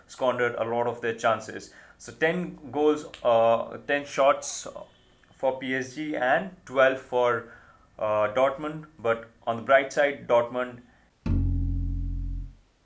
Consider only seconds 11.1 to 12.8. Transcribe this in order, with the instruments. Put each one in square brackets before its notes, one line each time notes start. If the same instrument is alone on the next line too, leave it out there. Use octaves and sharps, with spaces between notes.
[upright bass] F1 C#4